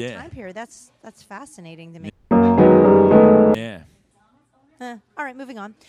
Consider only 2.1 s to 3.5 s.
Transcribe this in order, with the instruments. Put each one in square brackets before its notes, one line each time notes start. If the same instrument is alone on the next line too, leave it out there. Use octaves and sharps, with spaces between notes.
[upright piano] F#2 [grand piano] A#3
[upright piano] D#3 G#3 B3 [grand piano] F#3
[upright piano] F#2 [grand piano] G3
[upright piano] D#3 G#3 B3 [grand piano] A3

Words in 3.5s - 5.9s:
Yeah. Huh. All right, moving on.